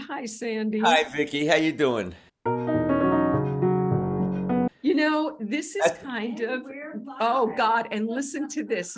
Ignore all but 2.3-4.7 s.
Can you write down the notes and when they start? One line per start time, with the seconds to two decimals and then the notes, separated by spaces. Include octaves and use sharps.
2.45 B2 A#4
2.67 D#4
2.74 E2
2.89 C#4
3.01 F#3 C#4
3.12 D#4
3.33 C#3
3.62 F#3
3.91 F#1
4.20 F#2
4.49 B3